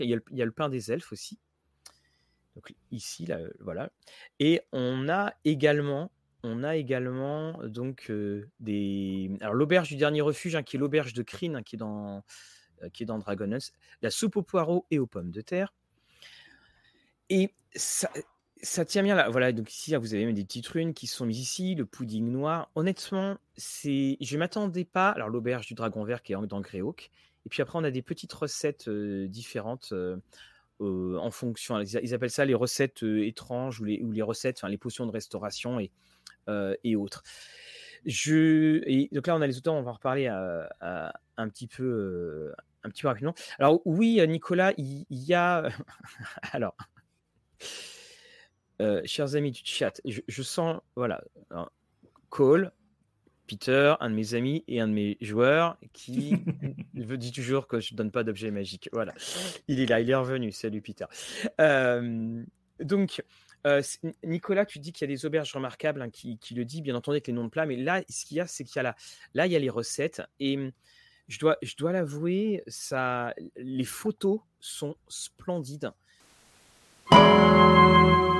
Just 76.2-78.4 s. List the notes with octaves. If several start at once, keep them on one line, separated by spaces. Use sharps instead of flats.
E2 F#3 G#3 D5 B5 C6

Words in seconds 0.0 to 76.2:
Il y a le, y a le pain des elfes aussi. Donc ici, là, voilà. Et on a également, on a également donc euh, des. Alors l'auberge du dernier refuge, hein, qui est l'auberge de Kryn, hein, qui est dans euh, qui est dans Dragonlance, la soupe aux poireaux et aux pommes de terre. Et ça, ça tient bien là. Voilà, donc ici, vous avez des petites runes qui sont mises ici, le pudding noir. Honnêtement, c'est, je m'attendais pas. Alors, l'auberge du dragon vert qui est dans Greyhawk. Et puis après, on a des petites recettes euh, différentes. Euh, en fonction. Ils appellent ça les recettes étranges ou les, recettes, enfin les potions de restauration et, autres. Je, donc là, on a les auteurs, on va en reparler un petit peu, un petit peu rapidement. Alors oui, Nicolas, il, y a, alors, chers amis du chat, je, sens, voilà, Cole, Peter, un de mes amis et un de mes joueurs, qui me dit toujours que je ne donne pas d'objet magique. Voilà, il est là, il est revenu. Salut Peter. donc, euh, Nicolas, tu dis qu'il y a des auberges remarquables hein, qui, le dit, bien entendu, avec les noms de plats, mais là, ce qu'il y a, c'est qu'il y a là, là, il y a les recettes. Et je dois, je dois l'avouer, ça, les photos sont splendides.